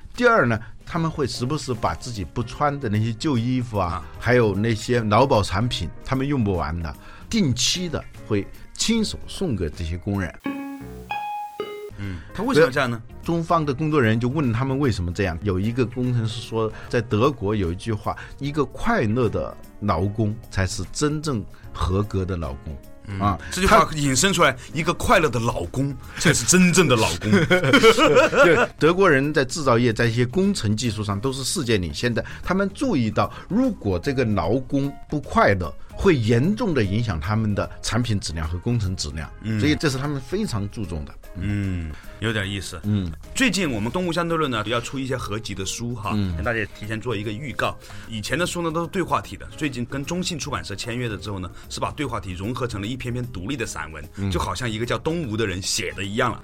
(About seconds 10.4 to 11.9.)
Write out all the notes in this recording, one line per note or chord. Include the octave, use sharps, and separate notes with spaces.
C#4
B1
G#5
G#4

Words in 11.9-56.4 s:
嗯，他为什么这样呢？中方的工作人员就问他们为什么这样。有一个工程师说，在德国有一句话：一个快乐的劳工才是真正合格的劳工。啊，这句话引申出来，一个快乐的老公才是真正的老公。对，德国人在制造业，在一些工程技术上都是世界领先的。他们注意到，如果这个劳工不快乐。会严重的影响他们的产品质量和工程质量，所以这是他们非常注重的。嗯，有点意思。嗯，最近我们东吴相对论呢要出一些合集的书哈，跟大家提前做一个预告。以前的书呢都是对话体的，最近跟中信出版社签约了之后呢，是把对话体融合成了一篇篇独立的散文，就好像一个叫东吴的人写的一样了。